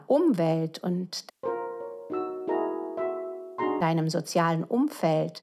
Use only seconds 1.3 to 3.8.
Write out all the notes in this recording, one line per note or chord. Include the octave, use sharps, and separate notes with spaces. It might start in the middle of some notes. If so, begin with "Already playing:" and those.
F4 A#4 C5
C#5
D#4 F#4 E6
E4 F#4 G#4 A#4 D#5 A#5
F#4 E5
D4 D#4 F#4 G#4 A#5 C6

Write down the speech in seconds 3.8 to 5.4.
deinem sozialen Umfeld